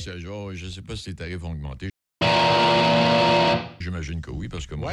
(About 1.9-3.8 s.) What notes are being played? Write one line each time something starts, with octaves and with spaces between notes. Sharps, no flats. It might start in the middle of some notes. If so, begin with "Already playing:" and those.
E2 A#2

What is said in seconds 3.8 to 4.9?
J'imagine que oui, parce que moi.